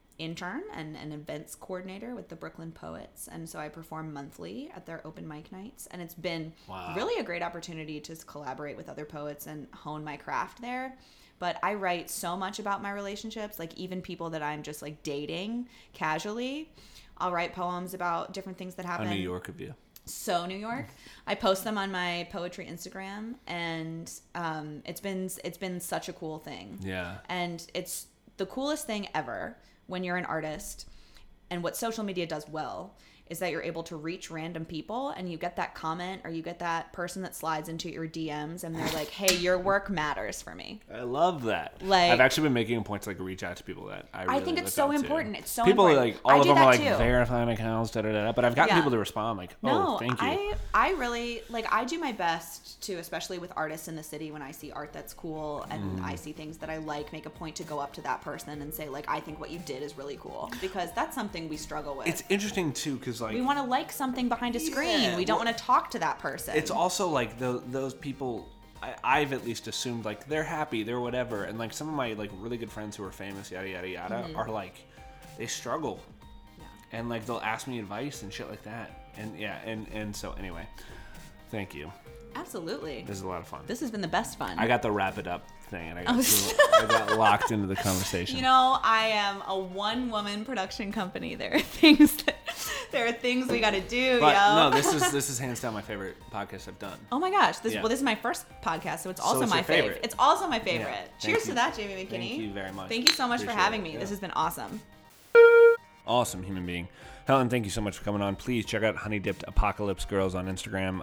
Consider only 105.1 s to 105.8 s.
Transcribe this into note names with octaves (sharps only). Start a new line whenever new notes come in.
A#4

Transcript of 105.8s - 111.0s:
awesome human being. Helen, thank you so much for coming on. Please check out Honey Dipped Apocalypse Girls on Instagram.